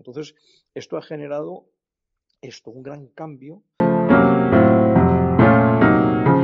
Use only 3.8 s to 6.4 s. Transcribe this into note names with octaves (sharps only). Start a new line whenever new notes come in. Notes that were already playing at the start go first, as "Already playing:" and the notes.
Already playing: C#3 F3 A3
C3 F#3 A#3 C#4
A2 F#3 C4 F4
F2 C3 F#3
A#2 A3 C#4 F4
C3 F#3 A#3 D#4
C#3 F3